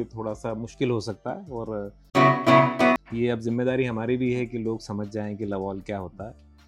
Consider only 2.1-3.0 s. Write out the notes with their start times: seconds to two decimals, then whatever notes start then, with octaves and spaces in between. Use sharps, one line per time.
2.15 C#3 F#3 B3 E4
2.47 C#3 F#3 B3 E4
2.79 F#3 B3 E4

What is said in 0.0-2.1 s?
थोड़ा सा मुश्किल हो सकता है। और